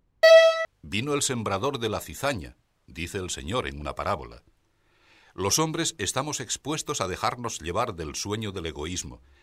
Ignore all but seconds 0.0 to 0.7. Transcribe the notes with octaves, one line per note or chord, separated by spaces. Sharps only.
E5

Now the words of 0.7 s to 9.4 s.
vino el sembrador de la cizaña, dice el Señor en una parábola los hombres estamos expuestos a dejarnos llevar del sueño del egoísmo,